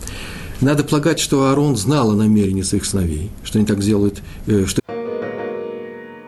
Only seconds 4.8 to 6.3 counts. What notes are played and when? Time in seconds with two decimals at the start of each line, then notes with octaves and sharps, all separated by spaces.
4.89 F#3 A#3
5.05 G#3 B3
5.22 F#3 A#3
5.32 G#3
5.38 F#3 A#3